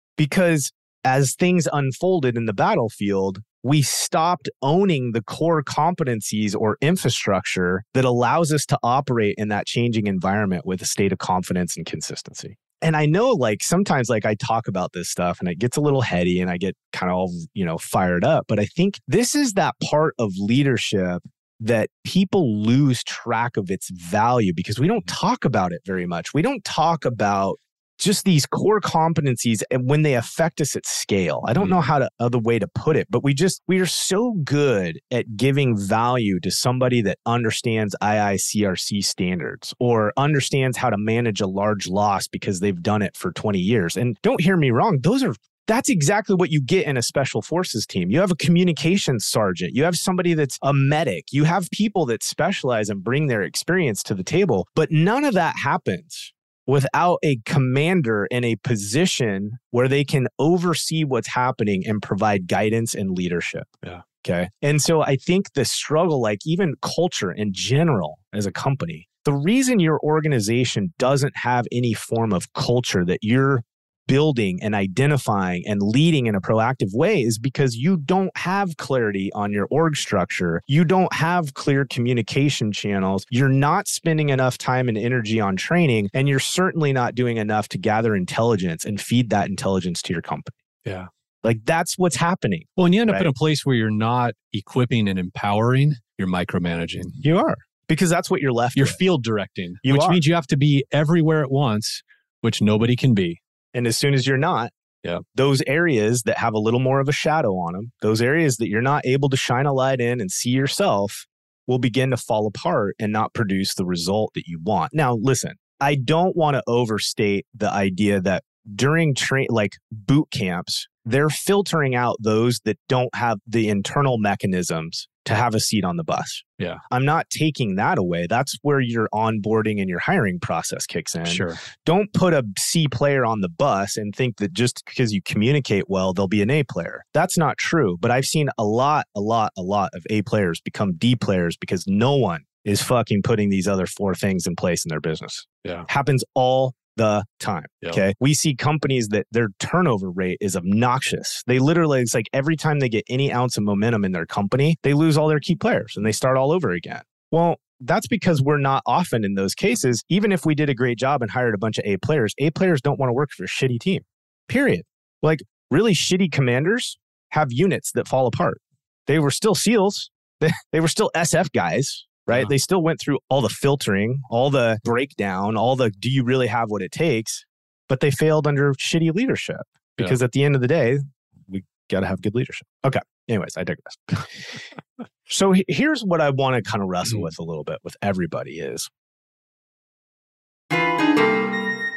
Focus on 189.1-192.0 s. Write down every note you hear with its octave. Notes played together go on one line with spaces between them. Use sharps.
E3 F4 B4
D4 D#4 G#4
C3 G3 A#3 A4
A#6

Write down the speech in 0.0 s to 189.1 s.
Because as things unfolded in the battlefield, we stopped owning the core competencies or infrastructure that allows us to operate in that changing environment with a state of confidence and consistency. And I know like sometimes like I talk about this stuff and it gets a little heady and I get kind of all, you know, fired up, but I think this is that part of leadership that people lose track of its value because we don't talk about it very much. We don't talk about just these core competencies and when they affect us at scale. I don't know mm-hmm. how to other way to put it, but we just we are so good at giving value to somebody that understands IICRC standards or understands how to manage a large loss because they've done it for 20 years. And don't hear me wrong, those are that's exactly what you get in a special forces team. You have a communications sergeant. You have somebody that's a medic. You have people that specialize and bring their experience to the table. But none of that happens without a commander in a position where they can oversee what's happening and provide guidance and leadership. Yeah. Okay. And so I think the struggle, like even culture in general as a company, the reason your organization doesn't have any form of culture that you're building and identifying and leading in a proactive way is because you don't have clarity on your org structure. You don't have clear communication channels. You're not spending enough time and energy on training, and you're certainly not doing enough to gather intelligence and feed that intelligence to your company. Yeah. Like that's what's happening. Well, and you end right? up in a place where you're not equipping and empowering, you're micromanaging. You are. Because that's what you're left. You're with. field directing, you which are. means you have to be everywhere at once, which nobody can be. And as soon as you're not, yeah. those areas that have a little more of a shadow on them, those areas that you're not able to shine a light in and see yourself will begin to fall apart and not produce the result that you want. Now, listen, I don't want to overstate the idea that during train like boot camps, they're filtering out those that don't have the internal mechanisms to have a seat on the bus. Yeah. I'm not taking that away. That's where your onboarding and your hiring process kicks in. Sure. Don't put a C player on the bus and think that just because you communicate well, they'll be an A player. That's not true. But I've seen a lot, a lot, a lot of A players become D players because no one is fucking putting these other four things in place in their business. Yeah. Happens all the time. Yep. Okay. We see companies that their turnover rate is obnoxious. They literally, it's like every time they get any ounce of momentum in their company, they lose all their key players and they start all over again. Well, that's because we're not often in those cases. Even if we did a great job and hired a bunch of A players, A players don't want to work for a shitty team, period. Like really shitty commanders have units that fall apart. They were still SEALs, they were still SF guys, right? They still went through all the filtering, all the breakdown, all the do you really have what it takes? But they failed under shitty leadership because yeah. at the end of the day, we got to have good leadership. Okay. Anyways, I digress. so here's what I want to kind of wrestle mm-hmm. with a little bit with everybody is